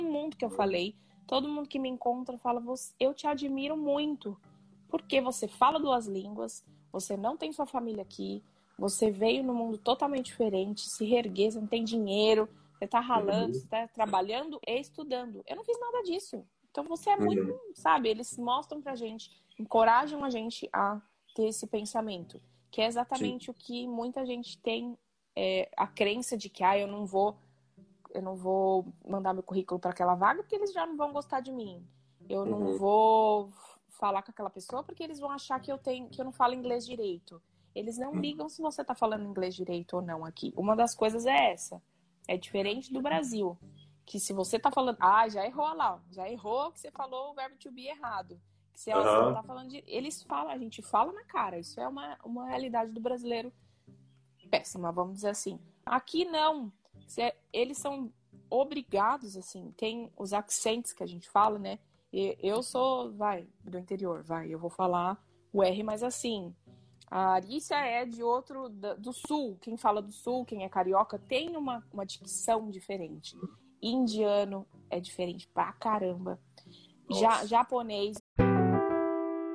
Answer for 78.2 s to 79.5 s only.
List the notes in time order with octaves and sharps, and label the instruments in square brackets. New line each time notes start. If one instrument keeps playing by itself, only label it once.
[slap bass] A2 F#3 C4 [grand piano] G4 B4
[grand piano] F#4 A4
E4 G4
E4 G4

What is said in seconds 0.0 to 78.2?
mundo que eu falei, todo mundo que me encontra fala: "Você- eu te admiro muito, porque você fala duas línguas, você não tem sua família aqui, você veio num mundo totalmente diferente, se reerguer, você não tem dinheiro, você tá ralando, Uhum. você tá trabalhando e estudando. Eu não fiz nada disso. Então você é Uhum. muito, sabe? Eles mostram pra gente, encorajam a gente a ter esse pensamento, que é exatamente o que muita gente tem é, a crença de que ah, eu não vou eu não vou mandar meu currículo para aquela vaga porque eles já não vão gostar de mim. Eu não Uhum. vou falar com aquela pessoa porque eles vão achar que eu tenho que eu não falo inglês direito. Eles não hum. ligam se você está falando inglês direito ou não aqui. Uma das coisas é essa. É diferente do Brasil. Que se você está falando, ah, já errou lá, já errou que você falou o verbo to be errado. Que se uhum. você não tá falando de. Eles falam, a gente fala na cara. Isso é uma, uma realidade do brasileiro péssima, vamos dizer assim. Aqui não. Eles são obrigados, assim, tem os accents que a gente fala, né? Eu sou, vai, do interior, vai, eu vou falar o R mais assim. A Arícia é de outro, do sul. Quem fala do sul, quem é carioca, tem uma, uma dicção diferente. Indiano é diferente pra caramba. Já, japonês